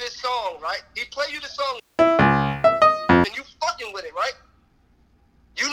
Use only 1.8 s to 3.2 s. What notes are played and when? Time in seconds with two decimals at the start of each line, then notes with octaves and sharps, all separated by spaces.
1.99 E4
2.19 C#2
2.64 E5
2.82 D#5
3.09 F2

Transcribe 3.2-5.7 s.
and you fucking with it, right? You're